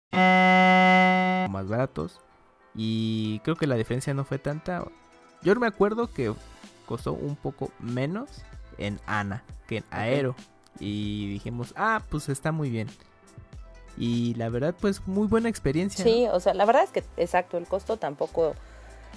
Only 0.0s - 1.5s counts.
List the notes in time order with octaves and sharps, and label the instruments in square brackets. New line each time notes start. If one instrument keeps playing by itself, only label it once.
[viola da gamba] F#3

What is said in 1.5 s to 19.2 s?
más baratos. Y creo que la diferencia no fue tanta. Yo me acuerdo que costó un poco menos en Ana que en Aero. Y dijimos, ah, pues está muy bien. Y la verdad, pues muy buena experiencia. Sí, o sea, la verdad es que, exacto, el costo tampoco